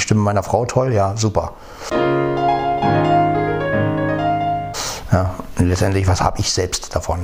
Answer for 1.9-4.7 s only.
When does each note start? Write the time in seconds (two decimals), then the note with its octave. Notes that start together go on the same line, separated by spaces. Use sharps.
1.91 C#3 A#3 F4 D#5
2.37 F5
2.48 G#5
2.59 F5
2.78 F5
2.82 G#2 D#3 C#4 F4 G#5
2.95 D#5
3.04 F5
3.35 G#4
3.47 A#4
3.60 C#5
3.72 G#2 D#3 C#4 D#5
3.97 C#5
4.09 D#5
4.19 F5
4.41 F5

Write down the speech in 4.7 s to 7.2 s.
Ja, letztendlich, was habe ich selbst davon?